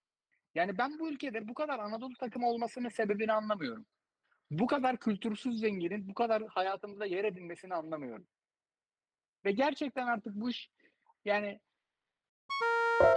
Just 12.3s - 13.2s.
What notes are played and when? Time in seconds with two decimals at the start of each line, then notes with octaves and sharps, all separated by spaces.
12.50 C#6
12.61 A#4
13.00 C5 E5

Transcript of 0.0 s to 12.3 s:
Yani ben bu ülkede bu kadar Anadolu takımı olmasının sebebini anlamıyorum. Bu kadar kültürsüz zenginin bu kadar hayatımızda yer edinmesini anlamıyorum. Ve gerçekten artık bu iş yani